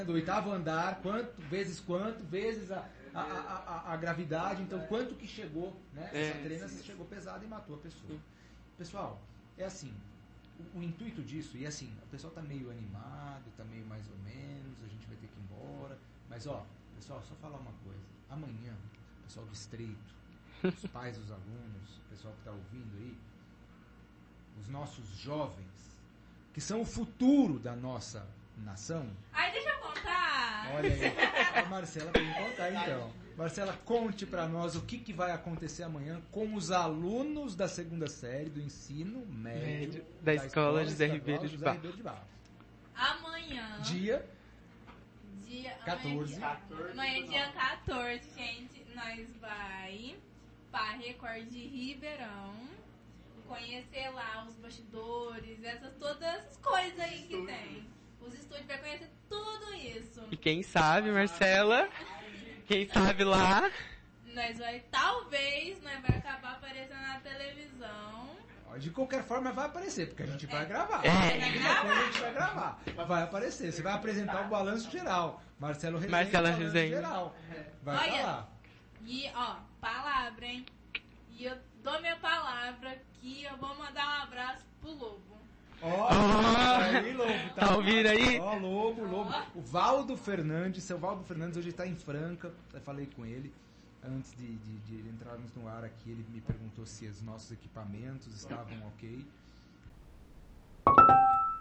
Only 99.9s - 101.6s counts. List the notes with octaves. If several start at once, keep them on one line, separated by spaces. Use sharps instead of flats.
C#6
E6
G5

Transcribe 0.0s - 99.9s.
do oitavo andar, quanto, vezes quanto, vezes a, a, a, a- a gravidade, então quanto que chegou, né? É, Essa trena chegou pesada e matou a pessoa. Pessoal, é assim, o, o intuito disso, e assim, o pessoal tá meio animado, tá meio mais ou menos, a gente vai ter que ir embora, mas ó, pessoal, só falar uma coisa, amanhã, o pessoal do Estreito, os pais dos alunos, o pessoal que tá ouvindo aí, os nossos jovens, que são o futuro da nossa nação, Ai, deixa eu contar. Olha aí, a Marcela tem que contar então. Marcela, conte pra nós o que, que vai acontecer amanhã com os alunos da segunda série do ensino médio Médio da Escola José Estadual Ribeiro de José. Ribeiro de Barros. Amanhã. Dia dia 14. Amanhã, é dia- amanhã é dia 14, gente. Nós vai para Record de Ribeirão. Conhecer lá os bastidores, essas, todas essas coisas aí que tem. Os estúdios vai conhecer tudo isso. E quem sabe, Marcela? Quem sabe lá? Nós vai, talvez, nós vai acabar aparecendo na televisão. De qualquer forma vai aparecer, porque a gente vai gravar. É. Alguma coisa a gente vai gravar. Vai aparecer. Você vai apresentar o balanço geral. Marcelo Rezende. Marcelo Rezende. geral. Vai Olha. falar. E, ó, palavra, hein? E eu dou minha palavra que eu vou mandar um abraço pro Lobo. Ó, Ó. aí, Lobo. Tá ouvindo aí? Ó, Lobo, Lobo. O Valdo Fernandes, seu Valdo Fernandes hoje está em Franca. Eu falei com ele antes de, de, de entrarmos no ar aqui. Ele me perguntou se os nossos equipamentos estavam ok.